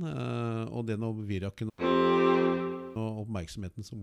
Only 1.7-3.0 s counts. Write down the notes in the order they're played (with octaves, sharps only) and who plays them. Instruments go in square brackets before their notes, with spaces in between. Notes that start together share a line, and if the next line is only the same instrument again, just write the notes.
[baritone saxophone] F2 [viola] C4 G4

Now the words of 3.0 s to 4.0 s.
og oppmerksomheten som